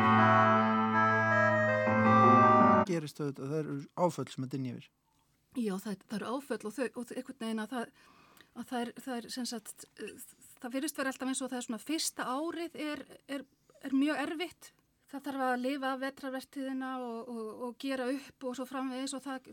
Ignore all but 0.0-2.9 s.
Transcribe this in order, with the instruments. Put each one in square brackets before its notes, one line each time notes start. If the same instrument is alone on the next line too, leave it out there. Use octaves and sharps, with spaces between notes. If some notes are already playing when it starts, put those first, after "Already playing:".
Already playing: [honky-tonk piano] A2 [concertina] F#4
[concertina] E4
A4
E4
D#5
C5
[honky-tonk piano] A2
[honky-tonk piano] A2 [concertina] G4
[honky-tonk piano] B2
[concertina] D#4
[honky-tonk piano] G2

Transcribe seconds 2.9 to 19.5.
gerist auðvitað það eru áföll sem að dinja yfir Já, það, það eru áföll og, þau, og einhvern veginn að það að það er, það er sem sagt það fyrirst verið alltaf eins og það er svona fyrsta árið er, er, er mjög erfitt. Það þarf að lifa vetravertiðina og, og, og gera upp og svo framvegis og það,